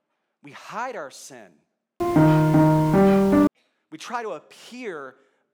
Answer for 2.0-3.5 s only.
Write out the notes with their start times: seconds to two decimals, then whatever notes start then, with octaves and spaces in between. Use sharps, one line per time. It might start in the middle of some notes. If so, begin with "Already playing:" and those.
Already playing: F4
2.16 D#3
2.54 D#3
2.93 G3
3.32 D4